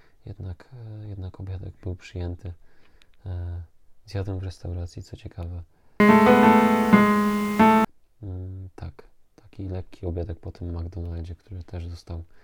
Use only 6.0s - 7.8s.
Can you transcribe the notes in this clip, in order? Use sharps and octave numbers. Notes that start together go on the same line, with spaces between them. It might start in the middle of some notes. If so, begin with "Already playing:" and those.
Already playing: G#3
A3
B3
A3
G#3
A3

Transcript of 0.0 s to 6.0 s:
jednak, e, jednak obiadek był przyjęty. E, zjadłem w restauracji, co ciekawe.